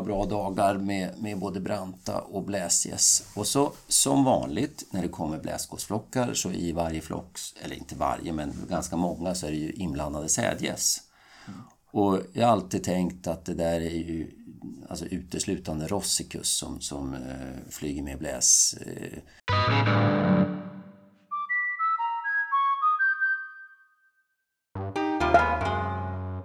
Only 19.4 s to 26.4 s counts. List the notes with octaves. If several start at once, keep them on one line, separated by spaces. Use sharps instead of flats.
G2 B4 D#5
B1 A2 C#3
D2 G2
F#3
D6
B6
E6
A#5
G#6
C#6
D#6
G6
G6
G2
D#4 G4
D#2 C3 G3 F4
G#3 B3 F5
F#2 C3 G#3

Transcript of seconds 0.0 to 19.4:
bra dagar med, med både branta och bläsgäss. Och så som vanligt när det kommer bläsgåsflockar så i varje flock, eller inte varje men ganska många, så är det ju inblandade sädgäss. Och jag har alltid tänkt att det där är ju, alltså uteslutande Rossicus som, som eh, flyger med bläsgäss. Eh,